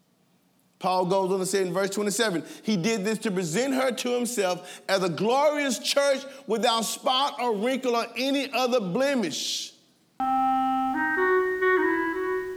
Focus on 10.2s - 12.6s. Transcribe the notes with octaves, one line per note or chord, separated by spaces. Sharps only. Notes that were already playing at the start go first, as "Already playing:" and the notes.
Already playing: C4
D#4
F#4
F#4
D#4
E4
F#4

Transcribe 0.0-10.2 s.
Paul goes on to say in verse 27 he did this to present her to himself as a glorious church without spot or wrinkle or any other blemish.